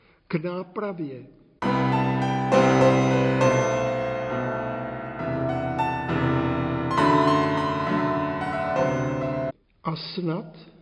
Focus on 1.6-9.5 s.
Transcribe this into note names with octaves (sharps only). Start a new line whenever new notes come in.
C2 C3 G3 B3 B5
A5
G5
C2 C3 G3 B3 C5
C5
B4
B1 B2 A3 C5
B1 B2 A3
E1 E2 C3 E5
F#5
A5
E1 E2 C3
C6
F#2 D3 F#3 A3 B5
C6
B5
F#2 D3 F#3 A3 E5
F#5
E5
D5
D2 C3 F#3 B3 C5
E5